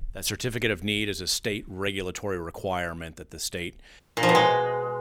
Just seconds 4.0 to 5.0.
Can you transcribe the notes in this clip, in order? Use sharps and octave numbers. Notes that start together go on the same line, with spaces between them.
A#2
F3
B2
G#3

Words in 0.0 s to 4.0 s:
That certificate of need is a state regulatory requirement that the state